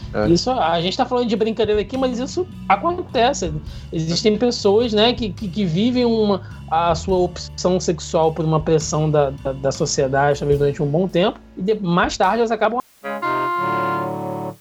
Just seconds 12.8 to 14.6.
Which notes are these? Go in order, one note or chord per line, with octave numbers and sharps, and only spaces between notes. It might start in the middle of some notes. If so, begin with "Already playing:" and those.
C#3 G#3
C3 D#4 F4
A2 D3 F#3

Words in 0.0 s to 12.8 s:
É. Isso, a gente tá falando de brincadeira aqui, mas isso acontece. Existem pessoas, né, que, que, que vivem uma, a sua opção sexual por uma pressão da, da, da sociedade, talvez durante um bom tempo, e de- mais tarde elas acabam